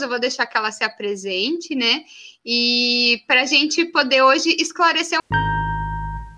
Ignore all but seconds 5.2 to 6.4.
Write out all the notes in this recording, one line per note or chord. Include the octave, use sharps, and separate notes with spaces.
G#1 A#5 G6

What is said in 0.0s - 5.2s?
eu vou deixar que ela se apresente, né? E para a gente poder hoje esclarecer